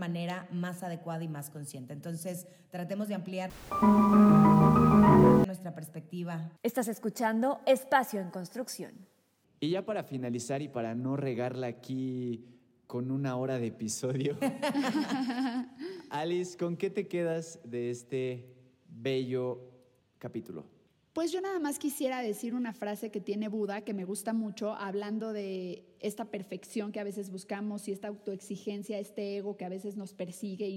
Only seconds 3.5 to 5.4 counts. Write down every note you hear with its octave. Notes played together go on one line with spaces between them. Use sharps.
D6
G#3 B5
G#3 D6
D6
G#3 D#6
D#3 D#6
D#3 B5
D#2 D6
D#2 D#6
G#3 D6
A#5
D2 B5
B3